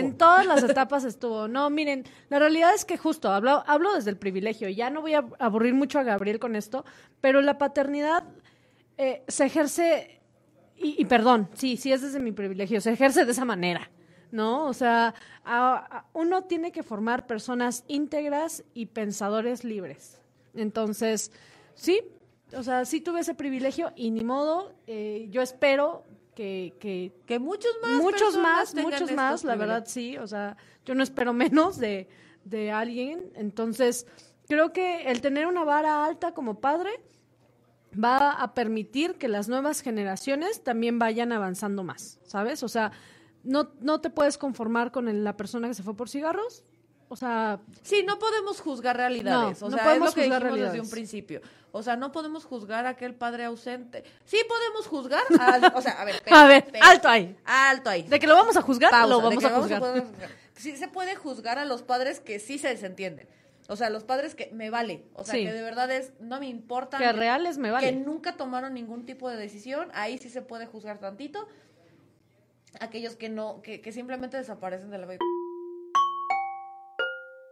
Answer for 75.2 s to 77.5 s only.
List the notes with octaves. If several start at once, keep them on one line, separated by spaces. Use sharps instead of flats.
F4
C#6
G5
C5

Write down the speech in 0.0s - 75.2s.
En todas las etapas estuvo. No, miren, la realidad es que justo, hablo, hablo desde el privilegio. Ya no voy a aburrir mucho a Gabriel con esto, pero la paternidad eh, se ejerce, y, y perdón, sí, sí es desde mi privilegio, se ejerce de esa manera. ¿No? O sea, a- a- uno tiene que formar personas íntegras y pensadores libres. Entonces, sí, o sea, sí tuve ese privilegio y ni modo, eh, yo espero que, que, que muchos más muchos más, muchos más, la verdad sí, o sea, yo no espero menos de, de alguien, entonces creo que el tener una vara alta como padre va a permitir que las nuevas generaciones también vayan avanzando más, ¿sabes? O sea, no, no te puedes conformar con la persona que se fue por cigarros, o sea, Sí, no podemos juzgar realidades. No, o no sea, podemos es lo que dijimos desde un principio. O sea, no podemos juzgar a aquel padre ausente. Sí podemos juzgar a, o sea, a ver, A ver, alto ahí. Alto ahí. de que lo vamos a juzgar, Pausa, lo vamos a juzgar. poder juzgar. Sí se puede juzgar a los padres que sí se desentienden. O sea, los padres que me vale. O sea, Sí. que de verdad es, no me importa. Que reales me vale. Que nunca tomaron ningún tipo de decisión. Ahí sí se puede juzgar tantito. Aquellos que no, que, que simplemente desaparecen de la vida.